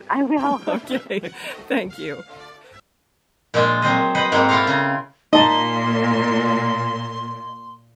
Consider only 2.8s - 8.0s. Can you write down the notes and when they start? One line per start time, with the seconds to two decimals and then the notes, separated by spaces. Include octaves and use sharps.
3.54 A#2 F3 G#3 D4 F4
3.82 F#3 C4 C5 D#5
4.15 B4 C5 D#5 F#5
4.32 G#2 A#3 C4 D#4
4.49 E4 F4 G4 A4 F5 A#5
4.67 C#3 A#5
5.33 A#2 D#4 D#5 A5 C6